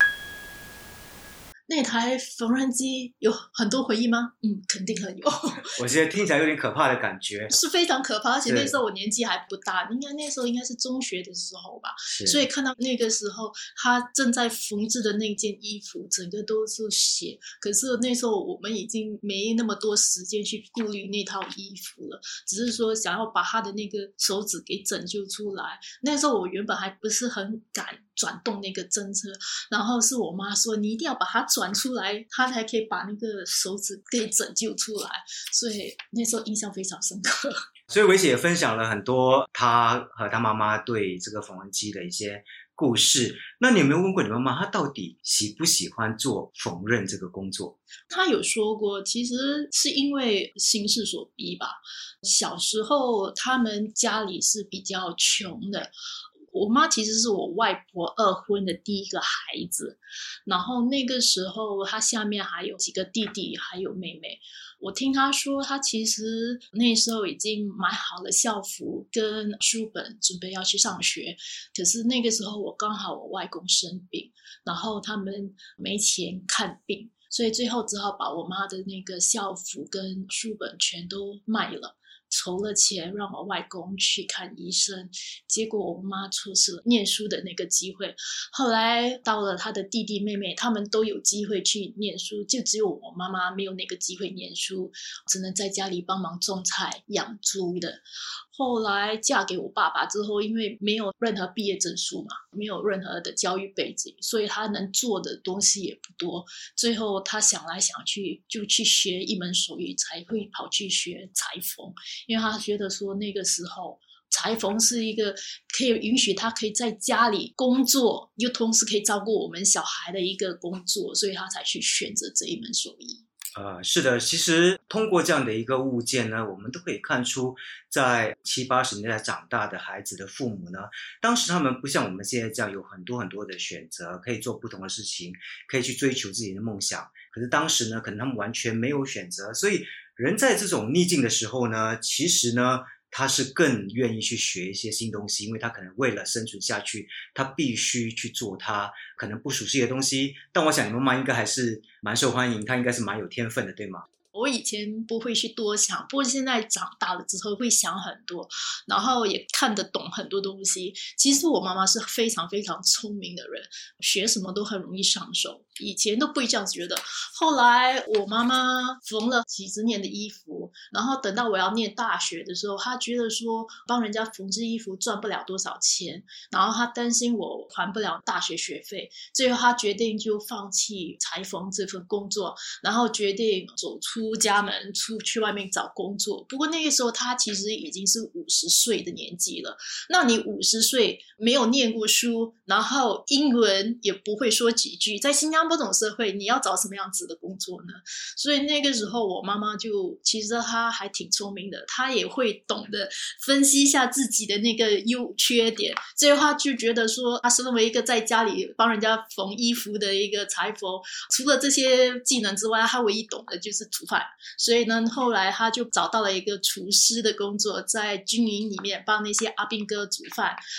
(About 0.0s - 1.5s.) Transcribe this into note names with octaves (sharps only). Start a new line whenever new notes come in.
G#6